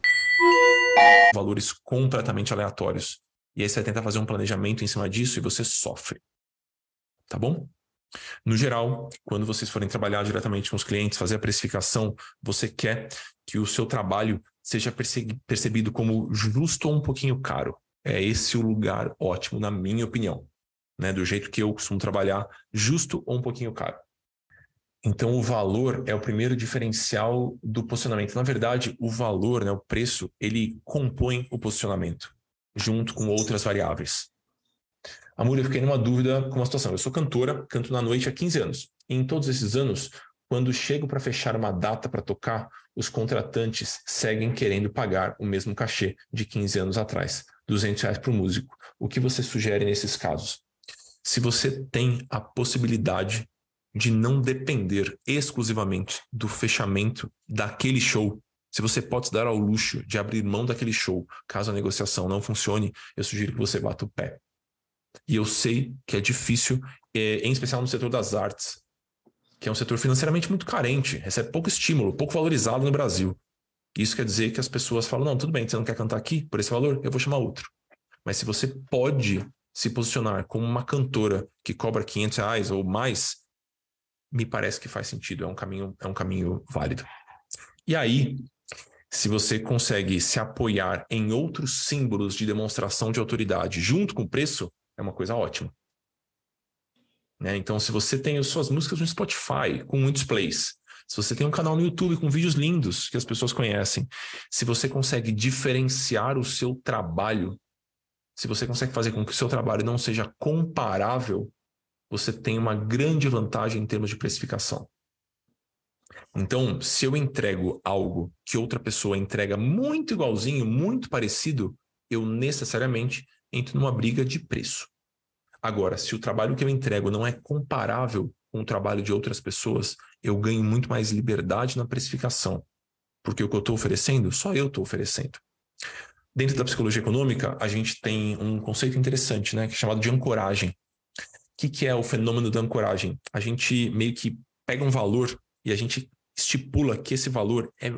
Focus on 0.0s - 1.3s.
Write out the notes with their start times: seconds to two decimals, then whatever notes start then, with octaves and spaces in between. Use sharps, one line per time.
0.04 B6
0.39 F4 B5
0.52 B4 F7
0.97 F5 G#5 A#6 D7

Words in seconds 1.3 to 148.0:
valores completamente aleatórios. E aí você vai tentar fazer um planejamento em cima disso e você sofre. Tá bom? No geral, quando vocês forem trabalhar diretamente com os clientes, fazer a precificação, você quer que o seu trabalho seja percebido como justo ou um pouquinho caro é esse o lugar ótimo, na minha opinião. Né? Do jeito que eu costumo trabalhar, justo ou um pouquinho caro. Então, o valor é o primeiro diferencial do posicionamento. Na verdade, o valor, né, o preço, ele compõe o posicionamento, junto com outras variáveis. Amor, eu fiquei numa dúvida com uma situação. Eu sou cantora, canto na noite há 15 anos. E em todos esses anos, quando chego para fechar uma data para tocar, os contratantes seguem querendo pagar o mesmo cachê de 15 anos atrás, 200 reais para o músico. O que você sugere nesses casos? Se você tem a possibilidade de não depender exclusivamente do fechamento daquele show, se você pode se dar ao luxo de abrir mão daquele show, caso a negociação não funcione, eu sugiro que você bata o pé. E eu sei que é difícil, é, em especial no setor das artes, que é um setor financeiramente muito carente, recebe pouco estímulo, pouco valorizado no Brasil. Isso quer dizer que as pessoas falam: não, tudo bem, você não quer cantar aqui por esse valor, eu vou chamar outro. Mas se você pode se posicionar como uma cantora que cobra 500 reais ou mais, me parece que faz sentido, é um caminho, é um caminho válido. E aí, se você consegue se apoiar em outros símbolos de demonstração de autoridade junto com o preço, é uma coisa ótima. Né? Então, se você tem as suas músicas no Spotify com muitos plays, se você tem um canal no YouTube com vídeos lindos que as pessoas conhecem, se você consegue diferenciar o seu trabalho, se você consegue fazer com que o seu trabalho não seja comparável, você tem uma grande vantagem em termos de precificação. Então, se eu entrego algo que outra pessoa entrega muito igualzinho, muito parecido, eu necessariamente entro numa briga de preço. Agora, se o trabalho que eu entrego não é comparável com o trabalho de outras pessoas, eu ganho muito mais liberdade na precificação. Porque o que eu estou oferecendo, só eu estou oferecendo. Dentro da psicologia econômica, a gente tem um conceito interessante, né, que é chamado de ancoragem. O que, que é o fenômeno da ancoragem? A gente meio que pega um valor e a gente estipula que esse valor é,